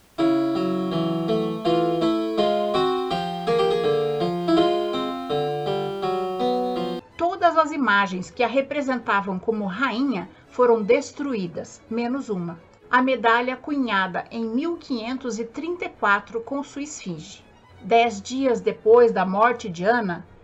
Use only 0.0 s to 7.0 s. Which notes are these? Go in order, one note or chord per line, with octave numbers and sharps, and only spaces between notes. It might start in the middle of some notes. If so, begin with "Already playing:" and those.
C#3 E4
F#3
E3
A3
E3 F4
A3 E4
G#3 F4
C4 F#4
F3 G4
A#3 G#4
G4
G#4
D3
F3
E4
G#3 F4
C4
D3
G3
F#3
B3
F3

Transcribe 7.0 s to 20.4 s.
todas as imagens que a representavam como rainha foram destruídas, menos uma. A medalha cunhada em 1534 com sua esfinge. Dez dias depois da morte de Ana,